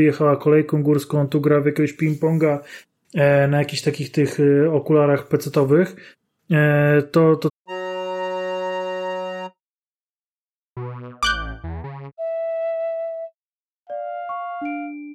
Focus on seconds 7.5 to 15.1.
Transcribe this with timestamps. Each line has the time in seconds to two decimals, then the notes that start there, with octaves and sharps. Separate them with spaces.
7.68 F#3 A#5
10.77 B2
11.23 A1 D6 F#6 G6
11.64 E2
11.84 C#3
12.18 E5
13.90 D5 F5
14.29 C#6
14.61 D4 D7